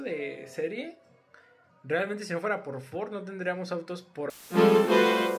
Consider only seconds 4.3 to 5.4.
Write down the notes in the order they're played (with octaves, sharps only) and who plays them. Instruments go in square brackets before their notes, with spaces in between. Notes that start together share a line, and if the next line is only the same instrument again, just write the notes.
[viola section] F3 G3 G#3 C4 F4 A4
F3 G3 A3 F#4 B4 C5